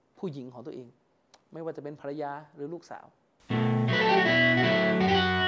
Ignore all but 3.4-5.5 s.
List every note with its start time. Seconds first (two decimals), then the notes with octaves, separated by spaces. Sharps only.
3.50 B2 A3
3.88 F#3 A3 B4
4.01 A4
4.09 G4
4.17 F#4
4.25 B2 E4
4.57 F#4
4.63 F#3 A3 E4
5.00 F#2 F#4
5.08 G4
5.15 F#4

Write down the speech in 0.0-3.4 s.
ผู้หญิงของตัวเองไม่ว่าจะเป็นภรรยาหรือลูกสาว